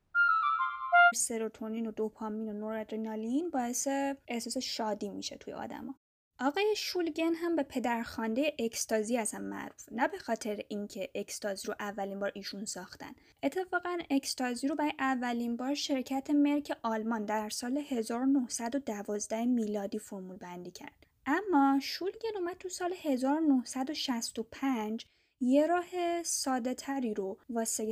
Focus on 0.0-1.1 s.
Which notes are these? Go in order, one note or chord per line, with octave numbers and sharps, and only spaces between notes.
F6
E6
D6
C6
F5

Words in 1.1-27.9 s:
سروتونین و دوپامین و نورادرنالین باعث احساس شادی میشه توی آدما. آقای شولگن هم به پدرخوانده اکستازی اصلا معروف. نه به خاطر اینکه اکستازی رو اولین بار ایشون ساختن. اتفاقا اکستازی رو برای اولین بار شرکت مرک آلمان در سال 1912 میلادی فرمول بندی کرد. اما شولگن اومد تو سال 1965 یه راه ساده تری رو واسه